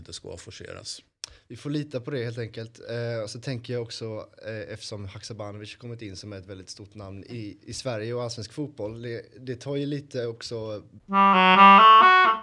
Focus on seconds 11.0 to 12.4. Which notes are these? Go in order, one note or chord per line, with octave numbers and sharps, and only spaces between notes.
G3
F#3
G3
A3
F#4
A3